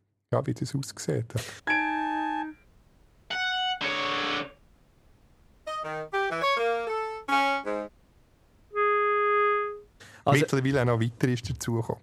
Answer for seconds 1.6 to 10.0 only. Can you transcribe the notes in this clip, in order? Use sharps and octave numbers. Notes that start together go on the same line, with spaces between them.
D#4 G#5 A5 G#6 D7
F#5
D3 C#5
D#5
D#3
G4
E3
C#5
A#3
A4
C#4
G#2
G#4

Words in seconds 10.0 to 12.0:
Also, Mittlerweile noch weiter ist dazugekommen.